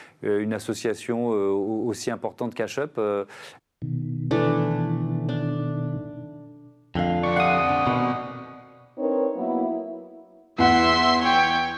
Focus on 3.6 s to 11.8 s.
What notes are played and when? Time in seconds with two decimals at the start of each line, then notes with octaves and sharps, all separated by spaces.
3.82 B2 D#3
4.31 E3 A3 D4
5.29 D4
6.95 F2 D3 F4 F5
7.23 C4 D5 C#6
7.36 G4 F5 F#5 D#6
7.69 D3
7.87 B2 D#3
8.97 C4 D4 D#4 A#4 B4 C#5
9.35 F#3 A#3 B3 E4
10.59 E2 E5 F#5 C6
11.22 C#5 G5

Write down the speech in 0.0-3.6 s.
une association aussi importante qu'HUP,